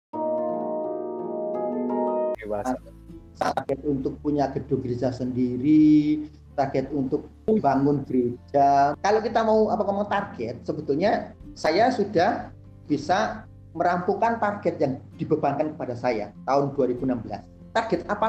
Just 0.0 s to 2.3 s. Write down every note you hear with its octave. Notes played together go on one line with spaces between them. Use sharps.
A#2 D#4
F4
F3 G#3
F#4
A#2 G4
F3 G#3
B2 G#4
A4
G#3 A#4
D#5